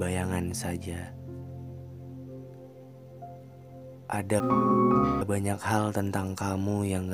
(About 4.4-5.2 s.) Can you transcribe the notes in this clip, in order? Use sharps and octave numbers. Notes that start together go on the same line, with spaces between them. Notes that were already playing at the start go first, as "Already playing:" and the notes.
Already playing: B2 C4 D#6
G#3 C#6
B2
C#2 D#6